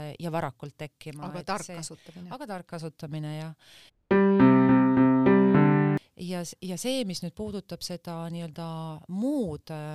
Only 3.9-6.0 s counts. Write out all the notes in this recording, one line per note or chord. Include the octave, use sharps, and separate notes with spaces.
G3
C3
C3
C3
G3
D3